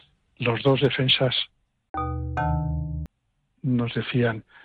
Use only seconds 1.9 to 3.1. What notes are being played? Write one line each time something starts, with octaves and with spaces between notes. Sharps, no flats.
D#2 B2
D2 C3 D#3 A5